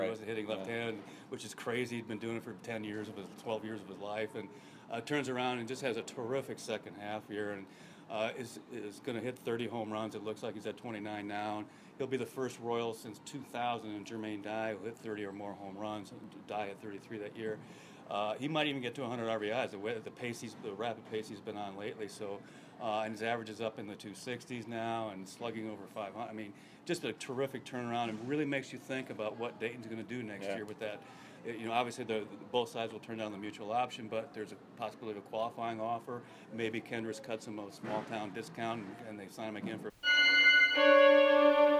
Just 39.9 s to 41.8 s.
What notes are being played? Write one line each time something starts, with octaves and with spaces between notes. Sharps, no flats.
F#6 C7
D4 C#5
D4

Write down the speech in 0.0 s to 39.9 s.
he wasn't hitting left hand, which is crazy. He'd been doing it for 10 years of his 12 years of his life, and uh, turns around and just has a terrific second half here and uh, is, is going to hit 30 home runs. It looks like he's at 29 now. And he'll be the first Royal since 2000, and Jermaine Dye will hit 30 or more home runs. Dye at 33 that year. Uh, he might even get to 100 RBIs. The, way, the pace he's, the rapid pace he's been on lately. So, uh, and his average is up in the 260s now, and slugging over 500. I mean, just a terrific turnaround, and really makes you think about what Dayton's going to do next yeah. year with that. You know, obviously, the, both sides will turn down the mutual option, but there's a possibility of a qualifying offer. Maybe Kendrys cuts him a small town discount, and, and they sign him again for